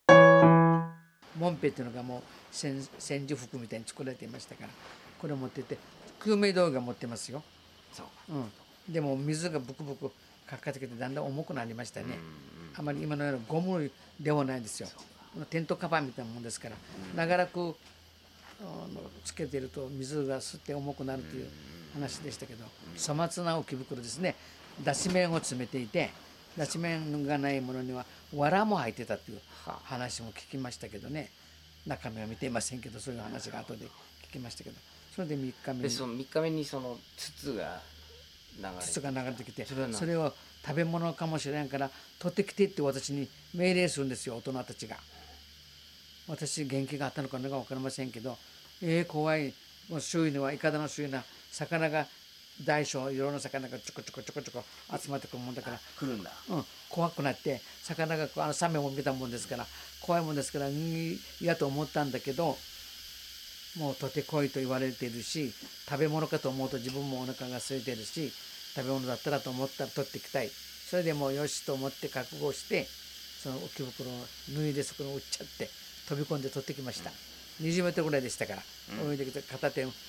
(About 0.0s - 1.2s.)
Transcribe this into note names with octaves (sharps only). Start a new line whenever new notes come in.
E3 C#5
E3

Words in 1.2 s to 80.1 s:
モンペっていうのがもう戦戦時服みたいに作られていましたからこれ持ってて救命道具が持ってますよ、そううん、でも水がブクブクかかってきてだんだん重くなりましたね。あまり今のようなゴムではないですよ。テントカバーみたいなもんですから長らくつけてると水が吸って重くなるという話でしたけど粗末な置き袋ですね。脱脂麺を詰めていて脱脂麺がないものには藁も入ってたっていう話も聞きましたけどね。中身は見ていませんけどそういう話が後で聞きましたけど。それで3日目にでその3日目にその筒が 流れが流れてきてそれを食べ物かもしれんから取ってきてって私に命令するんですよ大人たちが。私元気があったのか何か分かりませんけどえー、怖い。もう周囲にはいかだの周囲には魚が大小いろんな魚がちょこちょこちょこちょこ集まってくるもんだから。来るんだ。うん、怖くなって魚がこうあのサメも見たもんですから怖いもんですからうん嫌と思ったんだけどもうとてこいと言われているし食べ物かと思うと自分もお腹が空いてるし食べ物だったらと思ったら取ってきたい。それでもうよしと思って覚悟してその置き袋を脱いでそこに売っちゃって飛び込んで取ってきました、20メートルぐらいでしたから、泳いできて片手を